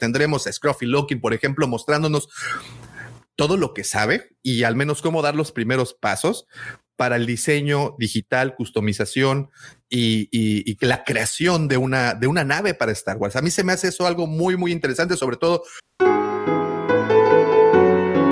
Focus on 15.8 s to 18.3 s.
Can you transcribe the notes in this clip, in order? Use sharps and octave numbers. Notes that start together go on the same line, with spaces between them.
F#4
G#2 G#4
E3 G#4
A2 B4
A4
A4
E3 B4
A4
F#2 F#4
E3 C#4